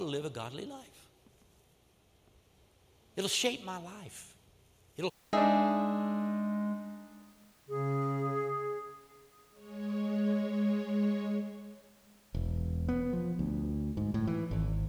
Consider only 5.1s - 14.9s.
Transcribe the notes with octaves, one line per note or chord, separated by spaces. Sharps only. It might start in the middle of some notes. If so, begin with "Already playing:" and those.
G#3 D4 D#4 G#4 E5
C#3 G#4
G#3 C#5
E1
B3
F3
D2
G#2
A2
E3
G#1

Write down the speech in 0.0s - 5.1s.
live a godly life. It'll shape my life, it'll